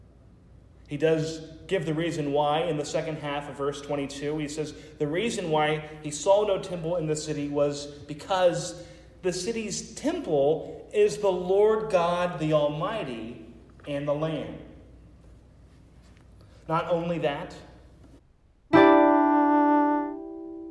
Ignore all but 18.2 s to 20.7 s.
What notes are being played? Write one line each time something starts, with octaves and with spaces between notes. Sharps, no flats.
D4 E4 G4 D5